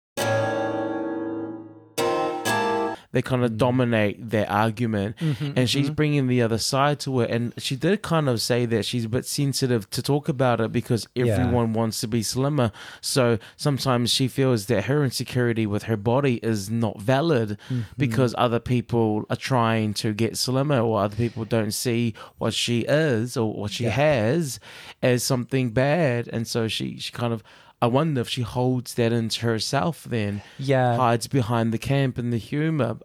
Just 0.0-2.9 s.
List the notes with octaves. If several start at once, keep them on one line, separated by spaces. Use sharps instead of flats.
E2 A2 D#3 C#4
F2 D#3 C4
G#3 A#3 E4 G4 A5